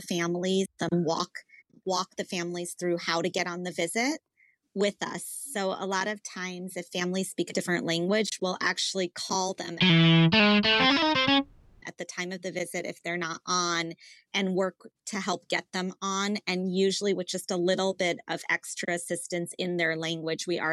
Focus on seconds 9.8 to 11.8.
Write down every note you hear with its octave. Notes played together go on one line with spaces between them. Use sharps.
F#3
E3
A3
G#3
A3
C4
C#4
E4
D#4
C4
C#4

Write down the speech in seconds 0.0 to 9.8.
families and walk, walk the families through how to get on the visit with us. So a lot of times if families speak a different language, we'll actually call them